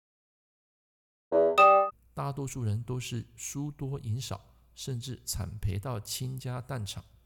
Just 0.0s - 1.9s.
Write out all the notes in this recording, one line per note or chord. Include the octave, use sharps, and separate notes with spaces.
E2
G3 D#6 E7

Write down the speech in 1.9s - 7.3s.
大多数人都是输多赢少，甚至惨赔到倾家荡产。